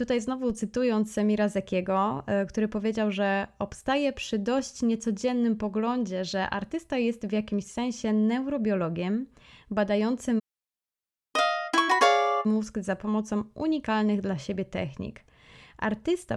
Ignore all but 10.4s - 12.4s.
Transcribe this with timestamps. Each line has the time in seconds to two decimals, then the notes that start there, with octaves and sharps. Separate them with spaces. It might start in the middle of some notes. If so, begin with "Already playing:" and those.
11.35 D#5 F5
11.73 E4 C#6
11.89 F#4 B5
12.01 G#4 C#5 D5 F5